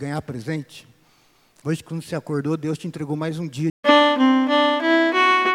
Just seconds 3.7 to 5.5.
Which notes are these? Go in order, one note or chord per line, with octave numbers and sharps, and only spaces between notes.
D4
C4
D4
E4
F#4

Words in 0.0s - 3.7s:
ganhar presente? Hoje, quando você acordou, Deus te entregou mais um dia